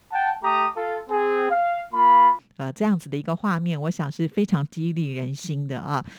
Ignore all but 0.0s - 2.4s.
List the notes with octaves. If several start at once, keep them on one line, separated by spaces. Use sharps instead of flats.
F#5 G5 A5
A3 G4 A#5 D#6
F4 A4
C4 G#4
F5
A#3 F4 B5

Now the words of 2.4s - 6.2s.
呃，这样子的一个画面，我想是非常激励人心的啊。